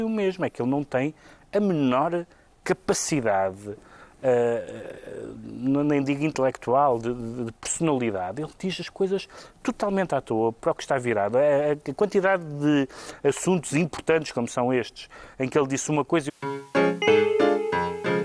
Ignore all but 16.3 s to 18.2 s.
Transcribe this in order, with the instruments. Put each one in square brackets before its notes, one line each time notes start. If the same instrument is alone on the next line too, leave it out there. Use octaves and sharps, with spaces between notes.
[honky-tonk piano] C#3
F3 G#3 C#4
[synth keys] G#4
[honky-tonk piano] G#2 [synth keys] A4
[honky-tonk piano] G#3 D4 F4
F2
C#3 F3 G#3